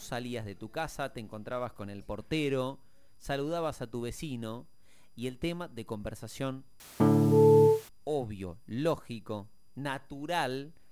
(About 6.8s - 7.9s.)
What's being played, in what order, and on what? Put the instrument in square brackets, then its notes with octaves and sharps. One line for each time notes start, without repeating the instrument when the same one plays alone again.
[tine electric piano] A2 D3
[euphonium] A4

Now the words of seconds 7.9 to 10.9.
obvio, lógico, natural